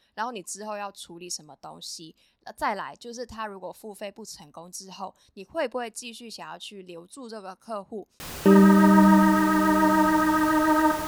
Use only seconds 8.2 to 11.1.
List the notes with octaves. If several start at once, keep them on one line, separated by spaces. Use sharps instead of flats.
G3 D#4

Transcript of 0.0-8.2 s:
然后你之后要处理什么东西？再来就是他如果付费不成功之后，你会不会继续想要去留住这个客户？